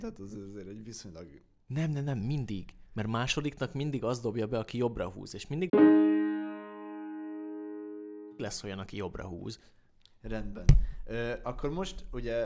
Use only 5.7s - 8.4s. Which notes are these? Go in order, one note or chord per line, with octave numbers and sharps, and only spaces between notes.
G#3 D#4